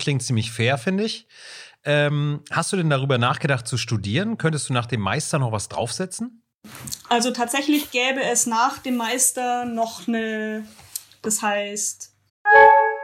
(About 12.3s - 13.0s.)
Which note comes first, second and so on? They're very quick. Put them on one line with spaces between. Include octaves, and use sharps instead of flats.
G#5 A4 A5 C#5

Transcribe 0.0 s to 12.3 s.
klingt ziemlich fair, finde ich. Ähm, hast du denn darüber nachgedacht zu studieren? Könntest du nach dem Meister noch was draufsetzen? Also tatsächlich gäbe es nach dem Meister noch eine, das heißt